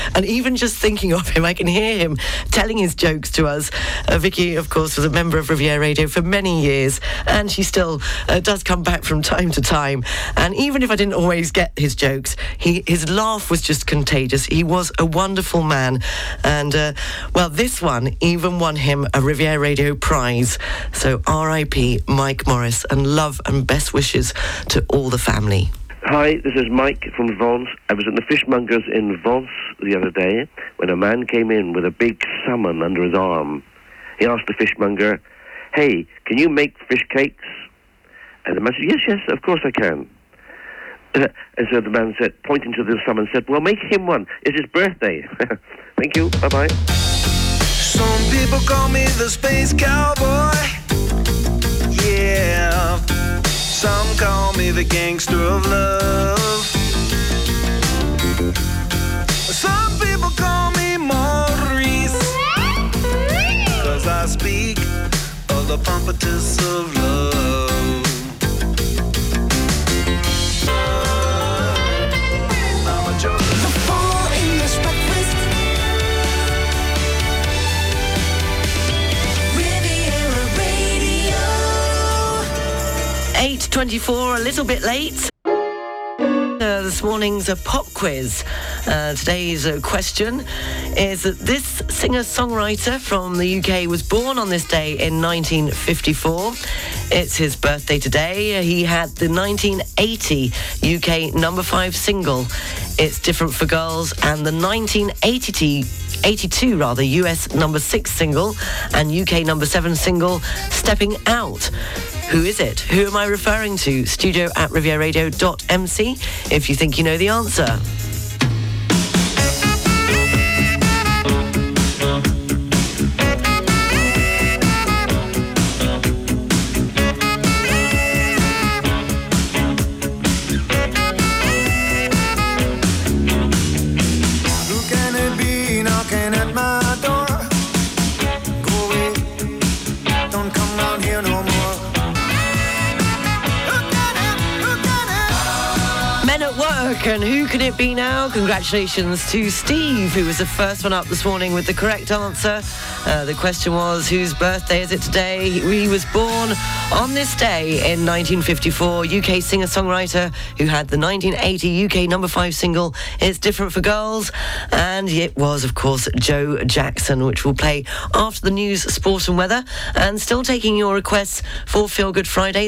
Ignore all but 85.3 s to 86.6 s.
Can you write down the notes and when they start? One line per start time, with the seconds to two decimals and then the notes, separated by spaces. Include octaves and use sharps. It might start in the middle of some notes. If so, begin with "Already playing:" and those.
85.45 F4 G#4 D5
86.19 B3 D4 C#5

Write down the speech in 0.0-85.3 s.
And even just thinking of him, I can hear him telling his jokes to us. Uh, Vicky, of course, was a member of Riviera Radio for many years, and she still uh, does come back from time to time. And even if I didn't always get his jokes, he, his laugh was just contagious. He was a wonderful man. And, uh, well, this one even won him a Riviera Radio prize. So RIP Mike Morris, and love and best wishes to all the family. Hi, this is Mike from Vence. I was at the fishmongers in Vence the other day when a man came in with a big salmon under his arm. He asked the fishmonger, Hey, can you make fish cakes? And the man said, Yes, yes, of course I can. Uh, and so the man said, pointing to the salmon, said, Well, make him one. It's his birthday. Thank you. Bye bye. Some people call me the space cowboy. Yeah. Some call me the gangster of love. Some I speak. Of the pompatus of 8.24, a little bit late.